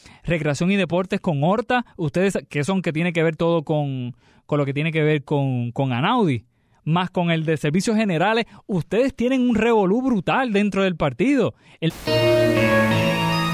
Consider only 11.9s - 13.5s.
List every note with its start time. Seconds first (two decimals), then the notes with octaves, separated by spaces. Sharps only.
12.07 A#2 D#4
12.57 A2 C#5
12.91 E3 A#5
13.32 D#6